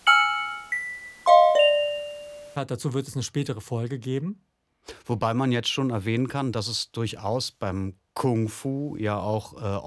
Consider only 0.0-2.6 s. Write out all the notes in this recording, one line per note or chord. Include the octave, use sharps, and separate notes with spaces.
G#5 E6 F6 C#7 F#7
B6
D#5 F5 C6
D5 F7